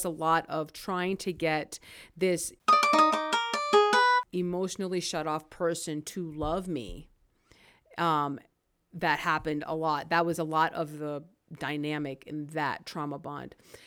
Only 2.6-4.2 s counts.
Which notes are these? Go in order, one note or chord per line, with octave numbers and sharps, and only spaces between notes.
D5 D#6
D6
D#4
D#6
D#4 D6
A#4
D5
G#4
B4